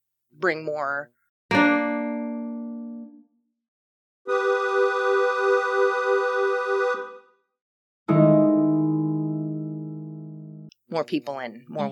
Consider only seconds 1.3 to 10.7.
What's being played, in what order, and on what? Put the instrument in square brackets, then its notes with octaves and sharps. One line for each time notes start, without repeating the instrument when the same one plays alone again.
[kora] A#3 D4
[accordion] G4 B4 D#6
[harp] D#3 G#3 D#4 E4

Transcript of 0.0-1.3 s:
bring more